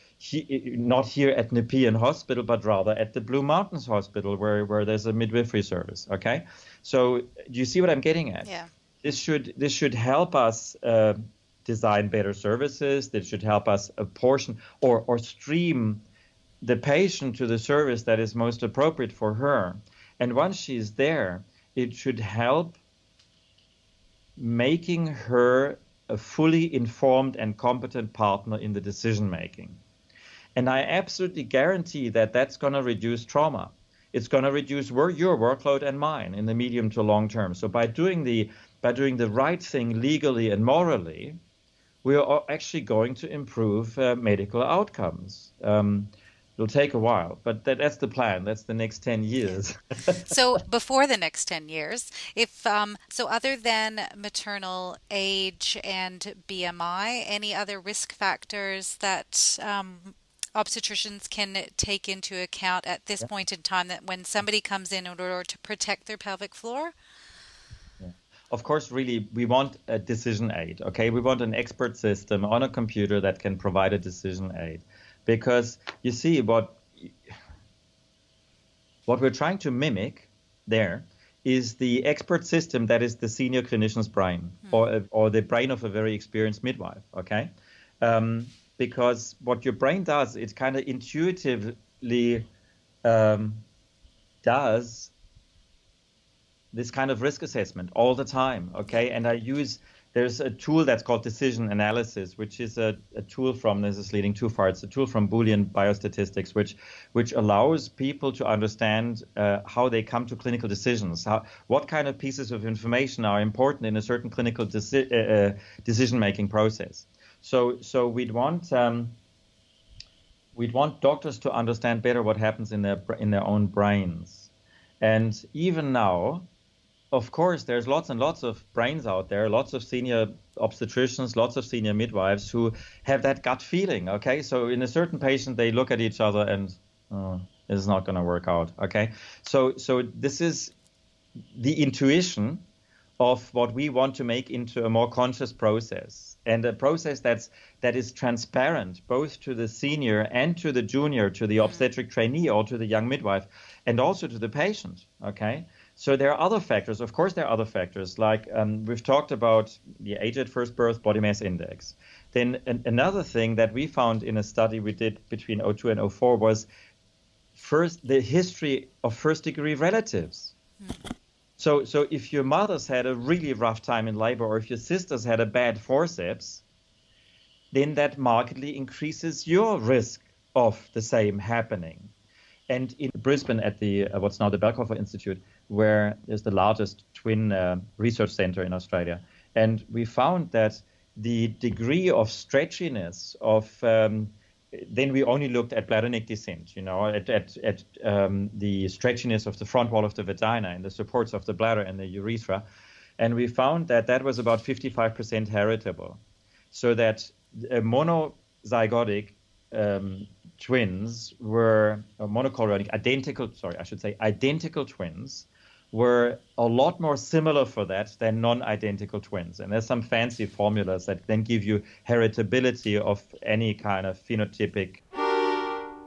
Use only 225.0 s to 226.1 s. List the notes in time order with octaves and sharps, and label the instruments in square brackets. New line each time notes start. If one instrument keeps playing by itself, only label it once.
[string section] D4 F#4 G4 A#4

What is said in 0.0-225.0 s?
he, not here at Nepean Hospital, but rather at the Blue Mountains Hospital, where, where there's a midwifery service. Okay, so do you see what I'm getting at? Yeah. This should this should help us uh, design better services. This should help us apportion or or stream the patient to the service that is most appropriate for her. And once she's there, it should help making her a fully informed and competent partner in the decision making. And I absolutely guarantee that that's going to reduce trauma. It's going to reduce work, your workload and mine in the medium to long term. So by doing the by doing the right thing legally and morally, we are actually going to improve uh, medical outcomes. Um, it'll take a while, but that, that's the plan. That's the next ten years. so before the next ten years, if um, so, other than maternal age and BMI, any other risk factors that um, obstetricians can take into account at this yeah. point in time that when somebody comes in in order to protect their pelvic floor? Yeah. Of course, really, we want a decision aid. Okay, we want an expert system on a computer that can provide a decision aid, because you see what what we're trying to mimic there is the expert system that is the senior clinician's brain mm. or, or the brain of a very experienced midwife. Okay. Um, because what your brain does, it kind of intuitively um, does this kind of risk assessment all the time. Okay, and I use there's a tool that's called decision analysis, which is a, a, tool from this is leading too far. It's a tool from Boolean biostatistics, which which allows people to understand uh, how they come to clinical decisions, how what kind of pieces of information are important in a certain clinical deci- uh, uh decision making process. So so we'd want um, we'd want doctors to understand better what happens in their in their own brains, and even now, of course, there's lots and lots of brains out there, lots of senior obstetricians, lots of senior midwives who have that gut feeling. Okay, so in a certain patient, they look at each other and oh, is not going to work out. Okay, so so this is the intuition of what we want to make into a more conscious process and a process that's that is transparent both to the senior and to the junior to the mm. obstetric trainee or to the young midwife and also to the patient okay so there are other factors of course there are other factors like um, we've talked about the age at first birth body mass index then an, another thing that we found in a study we did between 02 and 04 was first the history of first degree relatives mm. So, so if your mother's had a really rough time in labor, or if your sister's had a bad forceps, then that markedly increases your risk of the same happening. And in Brisbane, at the uh, what's now the Berghofer Institute, where is the largest twin uh, research center in Australia, and we found that the degree of stretchiness of um, then we only looked at bladder neck descent, you know, at, at, at um, the stretchiness of the front wall of the vagina and the supports of the bladder and the urethra. And we found that that was about 55% heritable. So that monozygotic um, twins were, monochorionic, identical, sorry, I should say, identical twins were a lot more similar for that than non-identical twins. And there's some fancy formulas that then give you heritability of any kind of phenotypic